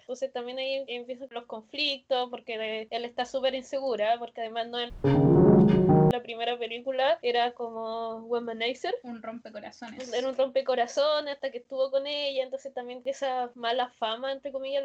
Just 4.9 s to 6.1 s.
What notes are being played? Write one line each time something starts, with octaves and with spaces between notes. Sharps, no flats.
C#3
D#3
F3
F#3
G#3
G#3
F#3
D#3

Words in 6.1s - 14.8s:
la primera película era como womanizer, Un rompecorazones. era un rompecorazón hasta que estuvo con ella, entonces también esa mala fama, entre comillas,